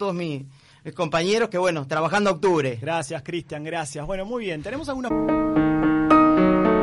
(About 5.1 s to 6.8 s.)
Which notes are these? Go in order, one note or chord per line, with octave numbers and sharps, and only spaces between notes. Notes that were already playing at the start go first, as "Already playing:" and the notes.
Already playing: D#3 A3 D#4
D#4
D#3
D#3
D#4 D#6
F#3
A3